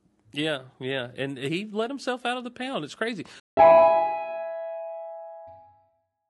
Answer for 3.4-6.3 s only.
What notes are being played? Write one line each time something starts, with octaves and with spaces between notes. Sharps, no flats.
E5 G#5 B5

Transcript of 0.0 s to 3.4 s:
Yeah, yeah. And he let himself out of the pound. It's crazy.